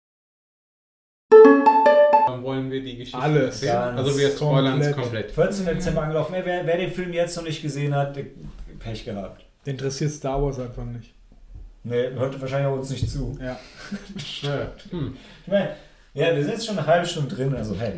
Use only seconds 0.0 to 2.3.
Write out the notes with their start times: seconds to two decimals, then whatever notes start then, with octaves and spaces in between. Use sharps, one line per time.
1.32 A4
1.44 C#4
1.66 A5
1.86 D5
2.13 A5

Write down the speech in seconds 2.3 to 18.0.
wollen wir die Geschichte Alles. Also wir spoilern es komplett. komplett. 14. Dezember angelaufen. Ey, wer, wer den Film jetzt noch nicht gesehen hat, der Pech gehabt. Der interessiert Star Wars einfach nicht. Nee, hört wahrscheinlich auch uns nicht zu. Ja. Ja. Hm. Ich meine, ja, wir sind jetzt schon eine halbe Stunde drin, also hey.